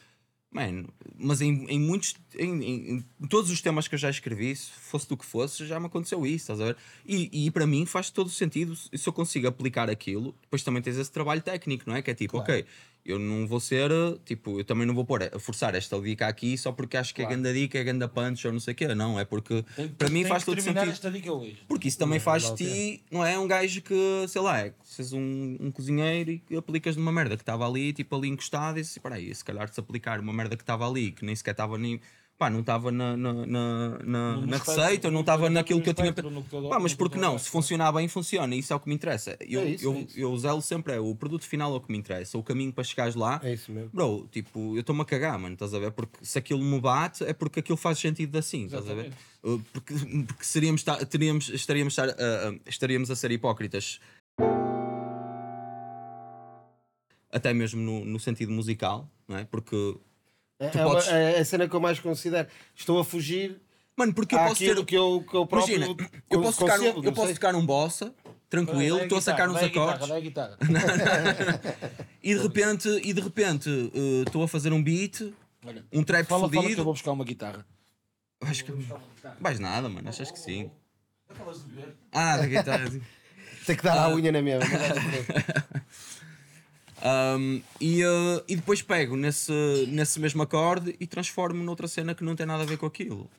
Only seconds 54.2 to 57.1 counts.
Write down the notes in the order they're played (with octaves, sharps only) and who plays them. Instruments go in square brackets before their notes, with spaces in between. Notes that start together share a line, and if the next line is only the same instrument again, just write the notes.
[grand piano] B2 A3 F4 G4 A4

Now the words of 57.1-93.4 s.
até mesmo no, no sentido musical, não é? Porque. É, é uma- podes- é a cena que eu mais considero. Estou a fugir Mano, porque eu posso ter. que eu, que eu próprio Imagina, eu posso tocar, um, concebo, eu posso tocar um bossa, tranquilo, estou a sacar uns vai a guitarra, acordes. guitarra. E de repente, e de repente uh, estou a fazer um beat, Olha, um trap fala, fala que eu fodido. vou buscar uma guitarra. Acho que. Mais nada, mano, achas que sim? Acabas de ver? Ah, da guitarra. Tem que dar Ah. a unha na mesma. Um, e, uh, e depois pego nesse, nesse mesmo acorde e transformo noutra cena que não tem nada a ver com aquilo.